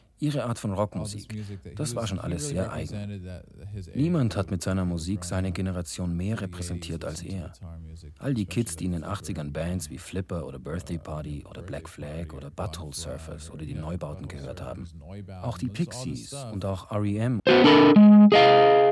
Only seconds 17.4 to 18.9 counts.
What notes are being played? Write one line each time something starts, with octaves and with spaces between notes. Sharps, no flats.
B3 F#4 C5
D4 A4 A#4 B5
G#3
G#4 D#5 F5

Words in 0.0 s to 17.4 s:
ihre Art von Rockmusik. Das war schon alles sehr eigen. Niemand hat mit seiner Musik seine Generation mehr repräsentiert als er. All die Kids, die in den 80ern Bands wie Flipper oder Birthday Party oder Black Flag oder Butthole Surfers oder die Neubauten gehört haben. Auch die Pixies und auch R.E.M.